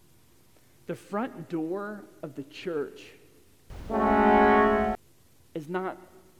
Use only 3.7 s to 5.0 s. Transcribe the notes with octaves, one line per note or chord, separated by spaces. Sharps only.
G#3 A3 C#4 F#4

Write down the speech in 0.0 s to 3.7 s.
The front door of the church